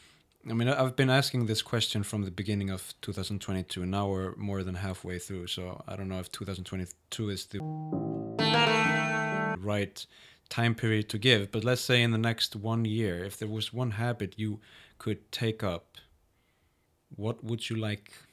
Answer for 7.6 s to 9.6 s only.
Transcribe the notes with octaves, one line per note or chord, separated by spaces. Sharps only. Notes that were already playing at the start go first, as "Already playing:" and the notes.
Already playing: D#3
A1
D#3 A3
A#3
A3
D#3
G3